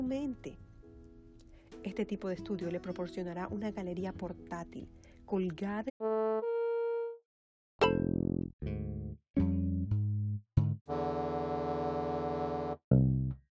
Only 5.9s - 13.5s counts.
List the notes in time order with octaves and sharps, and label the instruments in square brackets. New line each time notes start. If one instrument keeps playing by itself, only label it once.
[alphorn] A3
A#4
[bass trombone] F1 [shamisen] A4 C5 B5
[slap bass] D2 G#2
F2 G3 C#4
G#2
G#2 D3
[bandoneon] E2 D3
[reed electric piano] C2